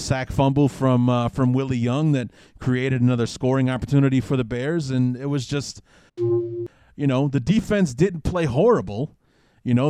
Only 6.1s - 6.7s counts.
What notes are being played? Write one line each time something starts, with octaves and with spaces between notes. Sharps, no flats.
A#2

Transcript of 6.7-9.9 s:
you know, the defense didn't play horrible. You know,